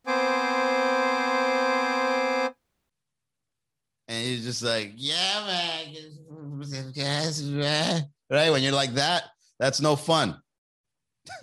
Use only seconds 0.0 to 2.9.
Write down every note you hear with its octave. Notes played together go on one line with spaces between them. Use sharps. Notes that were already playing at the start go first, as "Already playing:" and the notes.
B3 C4 C5 G#5 D6